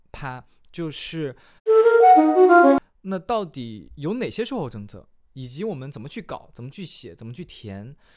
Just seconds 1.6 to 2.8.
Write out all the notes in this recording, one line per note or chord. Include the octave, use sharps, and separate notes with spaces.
A4
A#4
F#5
D#4
F#4
F4
C#4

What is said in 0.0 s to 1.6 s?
趴就是。